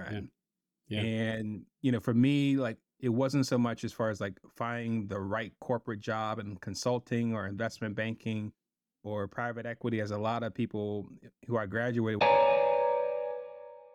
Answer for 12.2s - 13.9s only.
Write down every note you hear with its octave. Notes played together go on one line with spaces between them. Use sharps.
B4 C#5 D5 G#5 A#5